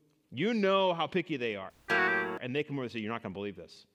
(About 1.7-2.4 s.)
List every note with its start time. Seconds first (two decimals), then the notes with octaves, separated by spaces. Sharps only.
1.90 A2 F#3 A#3 G4
1.99 F#4
2.09 G4